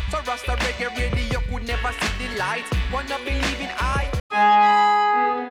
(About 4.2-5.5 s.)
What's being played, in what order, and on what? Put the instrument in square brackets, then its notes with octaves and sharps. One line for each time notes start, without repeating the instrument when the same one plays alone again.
[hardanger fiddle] G#3 G#5 [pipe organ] G#4
[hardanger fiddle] B5
B3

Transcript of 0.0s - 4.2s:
So Rasta reggae radio could never see the light. Wanna believe in I.